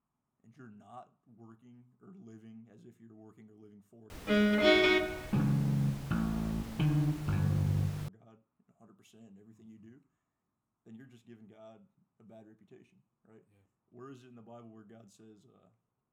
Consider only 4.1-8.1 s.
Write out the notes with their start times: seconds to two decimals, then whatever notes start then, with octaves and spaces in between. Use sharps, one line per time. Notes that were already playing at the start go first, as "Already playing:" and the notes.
4.28 G#3
4.62 D#4 F#4
5.33 C#3 E3 G#3
6.11 A1
6.79 D3 D#3
7.28 G1 F2